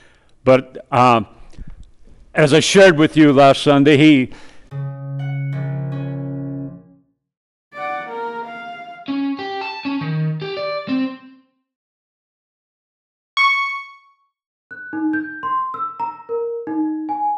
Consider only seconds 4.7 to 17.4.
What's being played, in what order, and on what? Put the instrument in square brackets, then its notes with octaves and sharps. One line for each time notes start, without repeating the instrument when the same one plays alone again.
[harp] C#3
F#5
A#1
C#4
[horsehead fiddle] D5 F#5
A#3 A#4
F5
[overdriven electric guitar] C#4
G4
A5
C#4
D#3
G4
D5
C4
[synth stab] C#6
[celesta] F#6
D#4
G6
C6
E6
A#5
A#4
D#4
G#5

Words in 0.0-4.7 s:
But um, as I shared with you last Sunday, he,